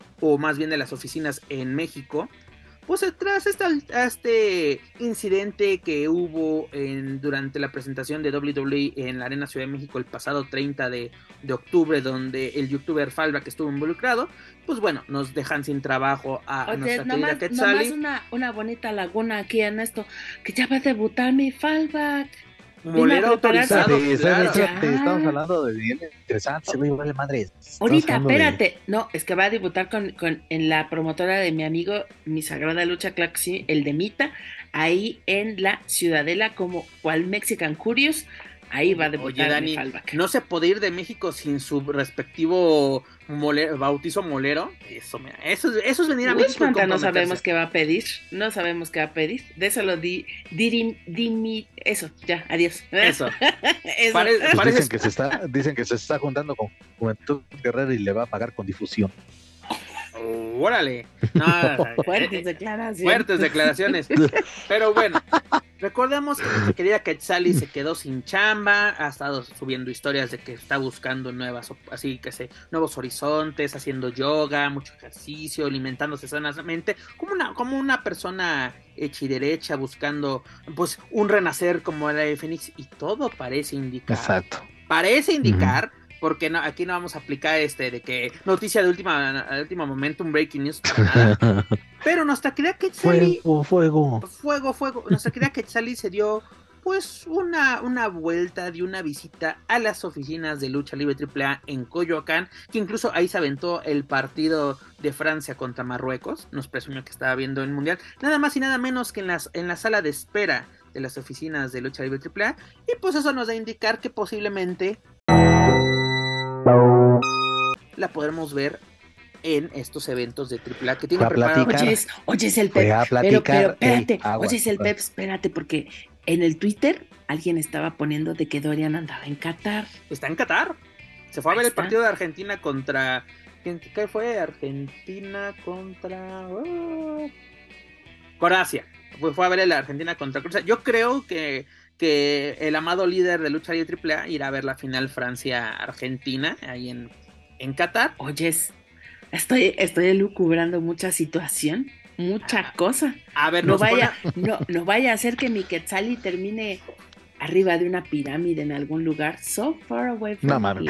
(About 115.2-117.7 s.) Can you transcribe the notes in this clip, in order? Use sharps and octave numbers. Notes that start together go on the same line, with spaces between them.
E1 E2 B6
C3
B2
D#6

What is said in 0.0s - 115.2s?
o más bien de las oficinas en México? Pues tras este incidente que hubo en, durante la presentación de WWE en la Arena Ciudad de México el pasado 30 de, de octubre, donde el youtuber Falva que estuvo involucrado, pues bueno, nos dejan sin trabajo a Oye, nuestra querida nomás, Quetzali. nomás una, una bonita laguna aquí en esto, que ya va a debutar mi fallback. Prepararse. autorizado, Espérate, claro. espérate, espérate, estamos hablando de bien interesante, se vale madre. Estamos Ahorita, hablando de- espérate. No, es que va a debutar con, con, en la promotora de mi amigo, mi sagrada lucha, claro que sí, el de Mita, ahí en la Ciudadela, como cual Mexican Curious. Ahí va a debutar Oye, Dani, no se puede ir de México sin su respectivo bautizo molero. Eso, mira, eso, es- eso es venir a México. Fanta, no sabemos qué va a pedir. No sabemos qué va a pedir. De eso lo di, dirim, dimi, eso, ya, adiós. Eso. Eso. Pare- Pues parece- dicen que se está, dicen que se está juntando con Juventud Guerrera y le va a pagar con difusión. Oh, órale. No, Fuertes declaraciones. fuertes declaraciones. Pero bueno, recordemos que nuestra querida Quetzali se quedó sin chamba, ha estado subiendo historias de que está buscando nuevas, así que se, nuevos horizontes, haciendo yoga, mucho ejercicio, alimentándose sanamente, como una, como una persona hecha y derecha, buscando pues un renacer como la de Fénix, y todo parece indicar Exacto. parece indicar porque no, aquí no vamos a aplicar este de que noticia de última, de último momento, un breaking news para nada. Pero nuestra querida Quetzali, Fuego, fuego. fuego, fuego, nuestra querida Quetzali se dio pues una, una vuelta de una visita a las oficinas de lucha libre AAA en Coyoacán, que incluso ahí se aventó el partido de Francia contra Marruecos, nos presumió que estaba viendo el Mundial, nada más y nada menos que en, las, en la sala de espera de las oficinas de lucha libre AAA, y pues eso nos da a indicar que posiblemente